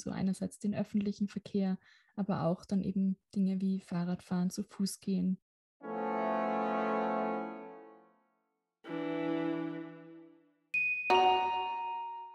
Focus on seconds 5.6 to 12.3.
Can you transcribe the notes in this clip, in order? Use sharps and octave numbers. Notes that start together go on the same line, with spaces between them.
F3 A3 B3 C#4 E4
E3 D4
D#7
F#4 A#5 F7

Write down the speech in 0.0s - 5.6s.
So einerseits den öffentlichen Verkehr, aber auch dann eben Dinge wie Fahrradfahren, zu Fuß gehen.